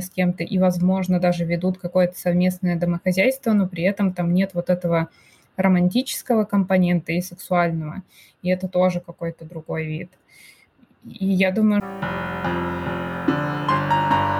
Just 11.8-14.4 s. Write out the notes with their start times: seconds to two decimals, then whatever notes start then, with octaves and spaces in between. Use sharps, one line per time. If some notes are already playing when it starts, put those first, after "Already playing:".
Already playing: A1 G3
12.02 F1
12.45 F2
12.86 F1
13.28 D3
13.69 G1 C6
13.91 A#5
14.10 G2 A#5